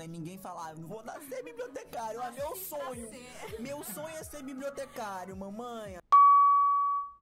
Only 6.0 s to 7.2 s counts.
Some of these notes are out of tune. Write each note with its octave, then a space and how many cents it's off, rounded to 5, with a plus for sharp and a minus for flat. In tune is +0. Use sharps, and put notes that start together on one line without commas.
C#6 +40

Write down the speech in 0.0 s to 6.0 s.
né? Ninguém fala, ah, eu vou nascer bibliotecário, é meu sonho. Meu sonho é ser bibliotecário, mamãe.